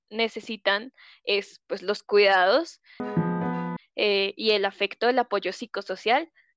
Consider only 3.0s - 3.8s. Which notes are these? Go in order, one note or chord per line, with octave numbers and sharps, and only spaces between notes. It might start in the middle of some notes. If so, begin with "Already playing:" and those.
Already playing: G#3 B3
F3
B3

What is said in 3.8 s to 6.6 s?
eh, y el afecto, el apoyo psicosocial